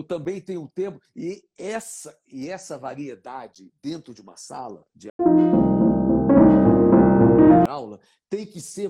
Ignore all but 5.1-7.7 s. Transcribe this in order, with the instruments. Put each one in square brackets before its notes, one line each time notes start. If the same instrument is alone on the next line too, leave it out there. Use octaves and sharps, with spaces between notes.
[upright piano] F4
F3 D#4
C2
C2
C2
C#4
C2 D#4
A#2
C2
A#2
D#4
F3 F4